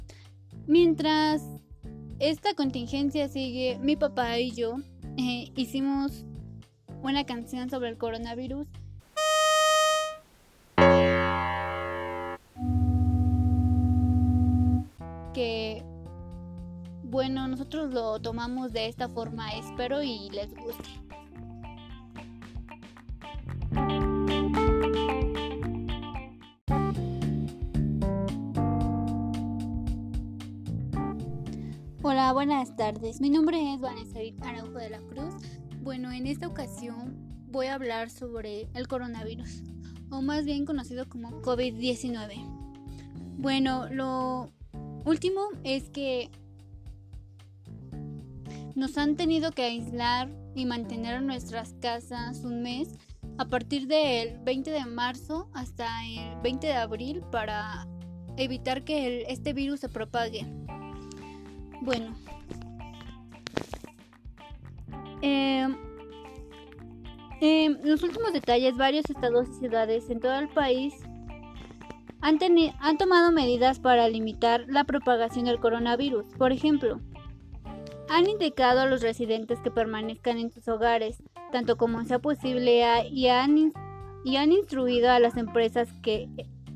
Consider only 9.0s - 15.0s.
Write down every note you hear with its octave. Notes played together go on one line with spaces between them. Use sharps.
D#5
F2 C#5
E2 G2 B3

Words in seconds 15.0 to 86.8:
que, bueno, nosotros lo tomamos de esta forma, espero y les guste. Hola, buenas tardes. Mi nombre es Vanessa Araujo de la Cruz. Bueno, en esta ocasión voy a hablar sobre el coronavirus, o más bien conocido como COVID-19. Bueno, lo último es que nos han tenido que aislar y mantener en nuestras casas un mes a partir del 20 de marzo hasta el 20 de abril para evitar que este virus se propague. Bueno. Eh, en los últimos detalles, varios estados y ciudades en todo el país han, han tomado medidas para limitar la propagación del coronavirus. Por ejemplo, han indicado a los residentes que permanezcan en sus hogares, tanto como sea posible, y han, y han instruido a las empresas que,